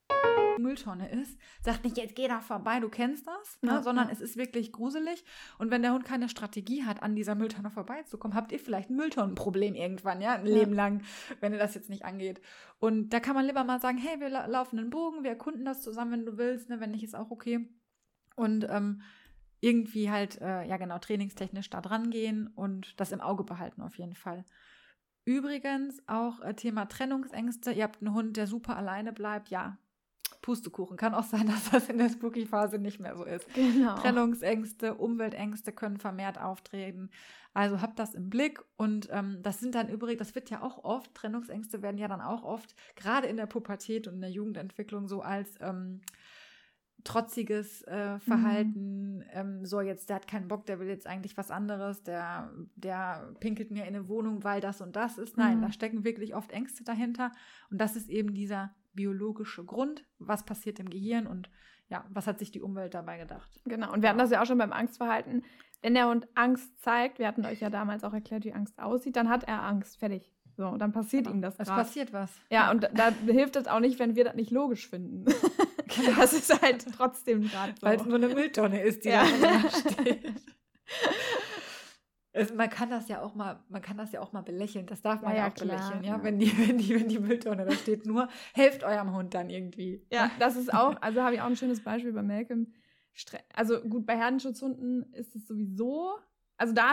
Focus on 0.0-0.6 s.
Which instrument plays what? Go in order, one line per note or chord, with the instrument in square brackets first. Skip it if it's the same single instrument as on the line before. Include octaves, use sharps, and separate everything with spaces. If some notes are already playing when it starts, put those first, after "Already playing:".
[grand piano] C#5
A#4
G#4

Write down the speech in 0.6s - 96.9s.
Mülltonne ist, sagt nicht, jetzt geh da vorbei, du kennst das, ne? ja, sondern ja. es ist wirklich gruselig. Und wenn der Hund keine Strategie hat, an dieser Mülltonne vorbeizukommen, habt ihr vielleicht ein Mülltonnenproblem irgendwann, ja, ein ja. Leben lang, wenn ihr das jetzt nicht angeht. Und da kann man lieber mal sagen, hey, wir laufen einen Bogen, wir erkunden das zusammen, wenn du willst, ne? wenn nicht, ist auch okay. Und ähm, irgendwie halt, äh, ja genau, trainingstechnisch da dran gehen und das im Auge behalten auf jeden Fall. Übrigens auch äh, Thema Trennungsängste. Ihr habt einen Hund, der super alleine bleibt. Ja, Pustekuchen. Kann auch sein, dass das in der Spooky-Phase nicht mehr so ist. Genau. Trennungsängste, Umweltängste können vermehrt auftreten. Also habt das im Blick. Und ähm, das sind dann übrigens, das wird ja auch oft, Trennungsängste werden ja dann auch oft, gerade in der Pubertät und in der Jugendentwicklung, so als ähm, trotziges äh, Verhalten, mhm. ähm, so jetzt, der hat keinen Bock, der will jetzt eigentlich was anderes, der, der pinkelt mir in eine Wohnung, weil das und das ist. Nein, mhm. da stecken wirklich oft Ängste dahinter. Und das ist eben dieser biologische Grund, was passiert im Gehirn und ja, was hat sich die Umwelt dabei gedacht. Genau, und wir hatten das ja auch schon beim Angstverhalten. Wenn der Hund Angst zeigt, wir hatten euch ja damals auch erklärt, wie Angst aussieht, dann hat er Angst, fertig. So, dann passiert genau. ihm das. Es passiert was. Ja, und da, hilft es auch nicht, wenn wir das nicht logisch finden. Das ist halt trotzdem gerade so. Weil es nur eine Mülltonne ist, die ja. da steht. Es, man kann das ja auch mal, man kann das ja auch mal belächeln. Das darf man ja, ja auch klar, belächeln, ja? ja? Wenn, die, wenn, die, wenn die Mülltonne da steht, nur helft eurem Hund dann irgendwie. Ja, das ist auch, also habe ich auch ein schönes Beispiel bei Malcolm. Also gut, bei Herdenschutzhunden ist es sowieso, also da